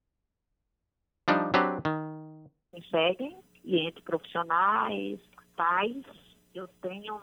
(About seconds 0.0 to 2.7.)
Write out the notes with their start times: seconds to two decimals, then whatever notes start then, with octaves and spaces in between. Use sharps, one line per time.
1.28 F3 G3 D4 D#4
1.54 F#3 C4 D4 G4 B4
1.85 D#3